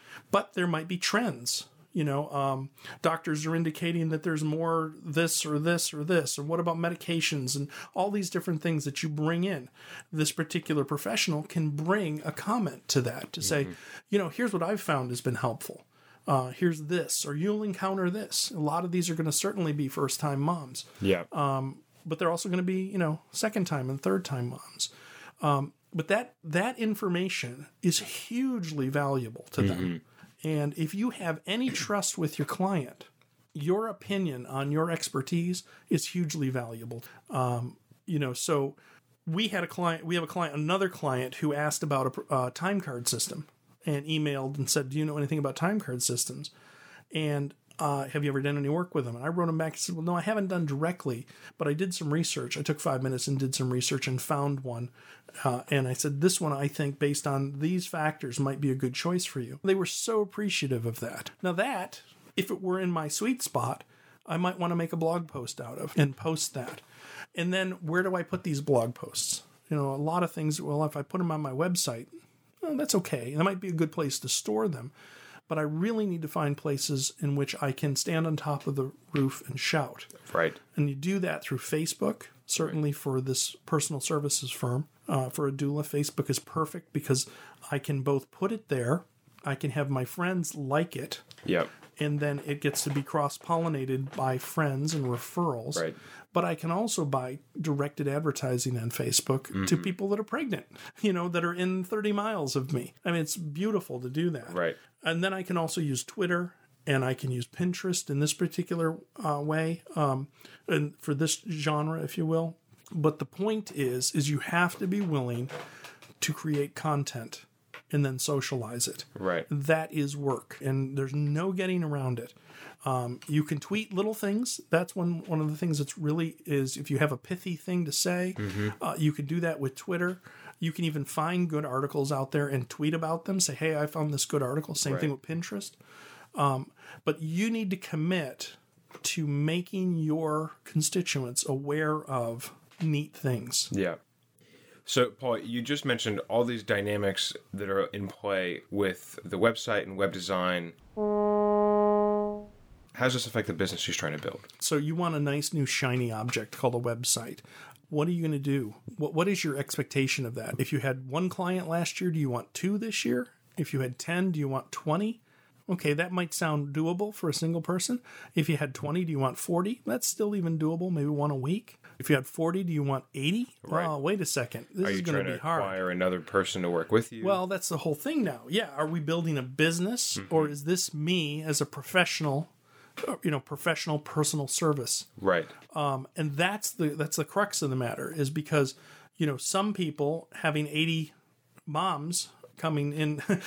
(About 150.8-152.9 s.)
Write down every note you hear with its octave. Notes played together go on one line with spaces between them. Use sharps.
G#3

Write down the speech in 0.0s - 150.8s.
but there might be trends. You know, um, doctors are indicating that there's more this or this or this, or what about medications and all these different things that you bring in. This particular professional can bring a comment to that to say, you know, here's what I've found has been helpful uh, here's this, or you'll encounter this. A lot of these are going to certainly be first time moms, Yeah. um, but they're also going to be, you know, second time and third time moms. Um, but that that information is hugely valuable to them. And if you have any trust with your client, your opinion on your expertise is hugely valuable. Um, you know, so we had a client, we have a client, another client who asked about a uh, time card system and emailed and said, "Do you know anything about time card systems?" And uh, have you ever done any work with them? And I wrote him back and said, Well, no, I haven't done directly, but I did some research. I took five minutes and did some research and found one. Uh, and I said, This one, I think, based on these factors, might be a good choice for you. They were so appreciative of that. Now, that, if it were in my sweet spot, I might want to make a blog post out of and post that. And then where do I put these blog posts? You know, a lot of things, well, if I put them on my website, well, that's okay. That might be a good place to store them. But I really need to find places in which I can stand on top of the roof and shout. right. And you do that through Facebook, certainly for this personal services firm. Uh, for a doula, Facebook is perfect because I can both put it there, I can have my friends like it, Yep. And then it gets to be cross pollinated by friends and referrals. Right. But I can also buy directed advertising on Facebook to people that are pregnant, you know, that are in 30 miles of me. I mean, it's beautiful to do that. Right. And then I can also use Twitter and I can use Pinterest in this particular uh, way, um, and for this genre, if you will. But the point is, is you have to be willing to create content and then socialize it. Right. That is work, and there's no getting around it. Um, you can tweet little things. That's one one of the things that's really is if you have a pithy thing to say, uh, you can do that with Twitter. You can even find good articles out there and tweet about them. Say, "Hey, I found this good article." Same thing with Pinterest. Um, but you need to commit to making your constituents aware of neat things. Yeah. So, Paul, you just mentioned all these dynamics that are in play with the website and web design.